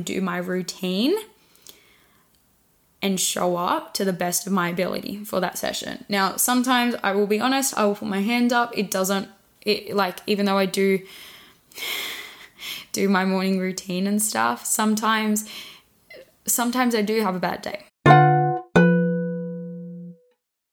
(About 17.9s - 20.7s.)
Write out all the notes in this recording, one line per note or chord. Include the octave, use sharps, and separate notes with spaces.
D3 F4 B4 F#5
F3 B4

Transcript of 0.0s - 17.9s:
do my routine and show up to the best of my ability for that session. Now, sometimes I will be honest, I will put my hand up. It doesn't it like even though I do do my morning routine and stuff, sometimes sometimes I do have a bad day.